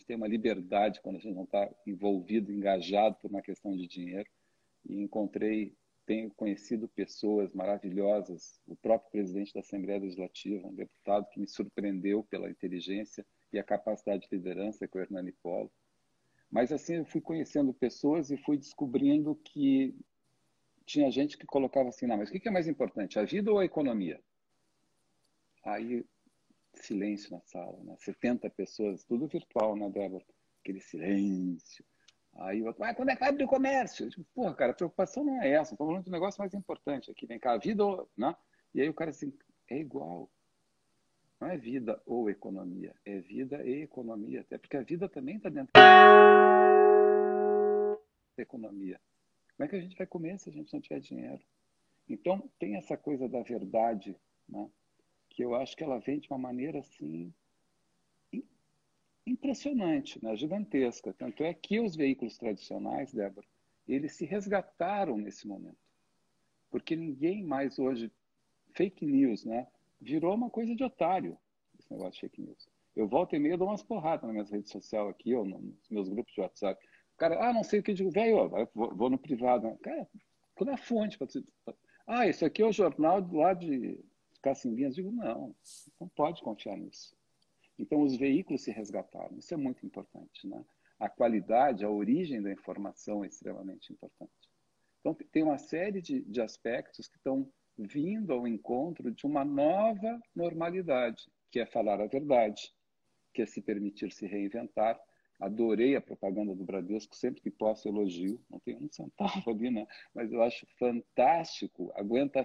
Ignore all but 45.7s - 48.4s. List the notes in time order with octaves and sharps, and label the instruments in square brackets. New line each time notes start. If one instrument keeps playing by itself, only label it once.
[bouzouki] G#3 F#4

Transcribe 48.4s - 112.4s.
da economia. Como é que a gente vai comer se a gente não tiver dinheiro? Então, tem essa coisa da verdade, né? que eu acho que ela vem de uma maneira assim impressionante, né? gigantesca. Tanto é que os veículos tradicionais, Débora, eles se resgataram nesse momento. Porque ninguém mais hoje, fake news, né? Virou uma coisa de otário, esse negócio de fake news. Eu volto e meia, dou umas porradas nas minhas redes sociais aqui, ou nos meus grupos de WhatsApp. O cara, ah, não sei o que eu digo, velho, vou, vou, no privado. Cara, qual é a fonte? Ah, isso aqui é o jornal lá de Cacimbinhas. Digo, não, não pode confiar nisso. Então, os veículos se resgataram. Isso é muito importante, né? A qualidade, a origem da informação é extremamente importante. Então, tem uma série de, de aspectos que estão vindo ao encontro de uma nova normalidade, que é falar a verdade, que é se permitir se reinventar. Adorei a propaganda do Bradesco, sempre que posso elogio, não tem um centavo ali, né? mas eu acho fantástico. Aguenta